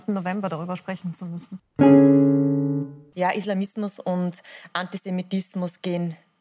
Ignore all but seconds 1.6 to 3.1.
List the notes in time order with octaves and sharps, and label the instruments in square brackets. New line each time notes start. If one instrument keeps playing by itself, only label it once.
[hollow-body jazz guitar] D3 C#4 G#4